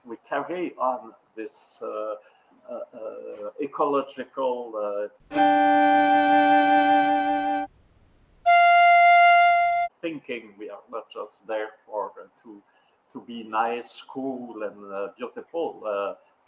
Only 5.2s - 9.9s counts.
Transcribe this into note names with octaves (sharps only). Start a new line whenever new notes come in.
D4 G5
F5